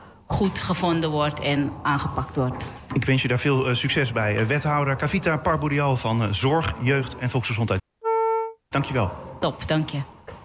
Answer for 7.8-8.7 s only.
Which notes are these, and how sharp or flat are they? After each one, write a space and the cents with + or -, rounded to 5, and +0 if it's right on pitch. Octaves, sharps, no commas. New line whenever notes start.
A4 +35